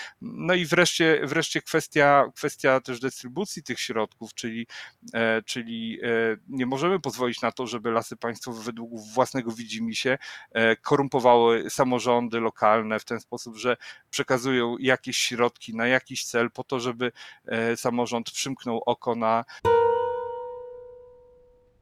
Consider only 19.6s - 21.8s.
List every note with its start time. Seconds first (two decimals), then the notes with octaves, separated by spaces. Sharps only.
19.65 A#4 B4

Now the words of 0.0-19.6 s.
No i wreszcie, wreszcie kwestia, kwestia też dystrybucji tych środków, czyli, czyli nie możemy pozwolić na to, żeby lasy państwowe według własnego widzimisię się e, korumpowały samorządy lokalne w ten sposób, że przekazują jakieś środki na jakiś cel po to, żeby e, samorząd przymknął oko na,